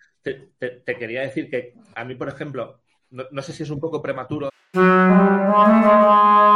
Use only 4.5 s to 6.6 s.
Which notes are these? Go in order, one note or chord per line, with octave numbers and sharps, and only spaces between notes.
F#3
G#3
G3
G#3
A3
G#3
G#3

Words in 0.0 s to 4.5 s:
Te, quería decir que a mí, por ejemplo, no, sé si es un poco prematuro